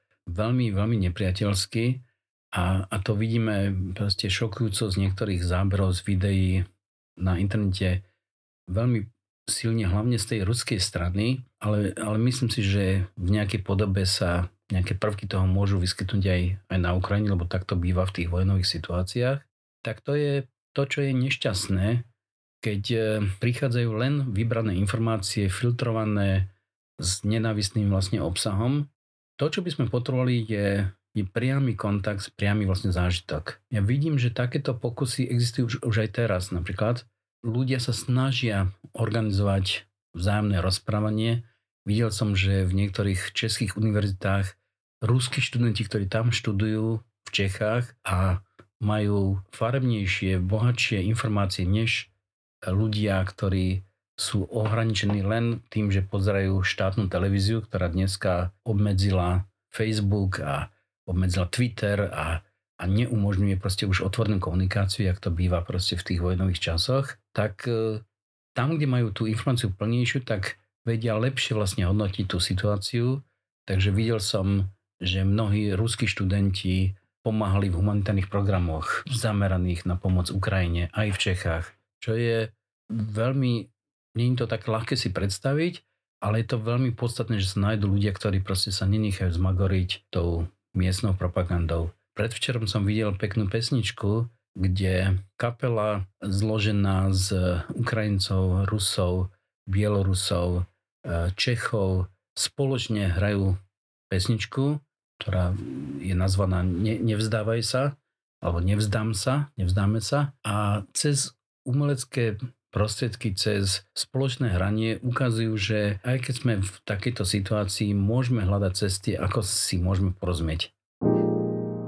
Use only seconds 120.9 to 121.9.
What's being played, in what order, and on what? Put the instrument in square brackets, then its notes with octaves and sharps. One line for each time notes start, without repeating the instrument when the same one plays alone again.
[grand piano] A#2 F3 G#3 D#4 G4